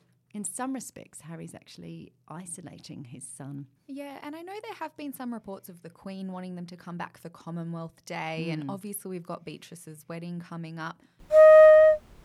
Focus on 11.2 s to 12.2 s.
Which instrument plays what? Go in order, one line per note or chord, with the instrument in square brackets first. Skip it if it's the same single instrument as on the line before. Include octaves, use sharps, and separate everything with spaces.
[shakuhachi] D#5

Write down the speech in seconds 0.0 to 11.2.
in some respects harry's actually isolating his son. Yeah, and I know there have been some reports of the Queen wanting them to come back for Commonwealth Day, and hmm. obviously we've got Beatrice's wedding coming up.